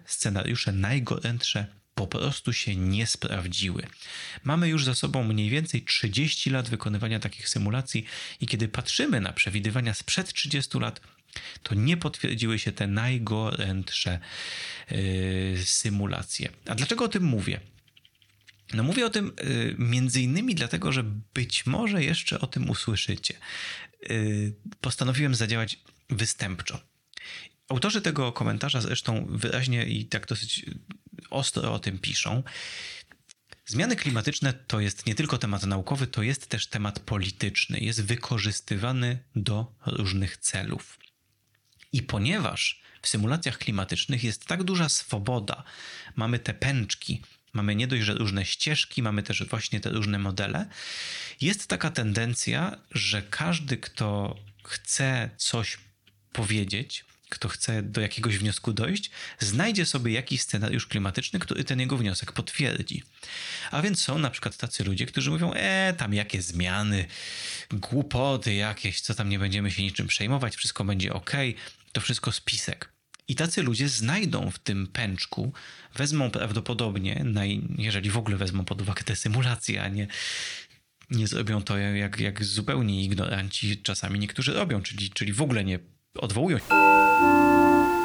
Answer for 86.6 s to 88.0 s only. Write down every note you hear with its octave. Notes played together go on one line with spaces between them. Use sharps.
G3 D#4 B4 A5 F6 E7
F2 D4 F4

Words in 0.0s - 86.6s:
scenariusze najgorętsze po prostu się nie sprawdziły. Mamy już za sobą mniej więcej 30 lat wykonywania takich symulacji i kiedy patrzymy na przewidywania sprzed 30 lat, to nie potwierdziły się te najgorętsze yy, symulacje. A dlaczego o tym mówię? No mówię o tym y, między innymi dlatego, że być może jeszcze o tym usłyszycie. Y, postanowiłem zadziałać występczo. Autorzy tego komentarza zresztą wyraźnie i tak dosyć ostro o tym piszą. Zmiany klimatyczne to jest nie tylko temat naukowy, to jest też temat polityczny. Jest wykorzystywany do różnych celów. I ponieważ w symulacjach klimatycznych jest tak duża swoboda, mamy te pęczki, Mamy nie dość, że różne ścieżki, mamy też właśnie te różne modele. Jest taka tendencja, że każdy, kto chce coś powiedzieć, kto chce do jakiegoś wniosku dojść, znajdzie sobie jakiś scenariusz klimatyczny, który ten jego wniosek potwierdzi. A więc są na przykład tacy ludzie, którzy mówią: E, tam jakie zmiany, głupoty jakieś, co tam nie będziemy się niczym przejmować, wszystko będzie ok, to wszystko spisek. I tacy ludzie znajdą w tym pęczku, wezmą prawdopodobnie, jeżeli w ogóle wezmą pod uwagę te symulacje, a nie, nie zrobią to jak, jak zupełnie ignoranci czasami niektórzy robią, czyli, czyli w ogóle nie odwołują